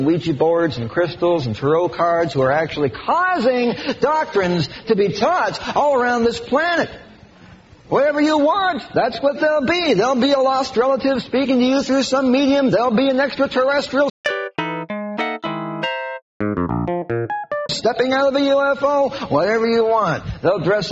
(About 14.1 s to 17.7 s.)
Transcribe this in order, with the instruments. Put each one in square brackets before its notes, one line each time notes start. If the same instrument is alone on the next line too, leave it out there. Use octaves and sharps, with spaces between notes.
[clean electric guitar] G4 B4 C#5 D5
E3 D#4 A4 B4
G#3
A#3 D#4 A4 D#5 E5 F#5
D#3 F3 G#3 E4
C5 E5 A#5
[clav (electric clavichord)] G#2
F2
A#1
F3
A#2
G#5
D5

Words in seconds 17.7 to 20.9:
stepping out of a UFO. Whatever you want. They'll dress